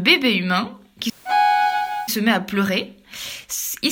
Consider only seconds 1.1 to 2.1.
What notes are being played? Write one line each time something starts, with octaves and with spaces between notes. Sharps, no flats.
F#5 G#5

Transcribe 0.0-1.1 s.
bébé humain qui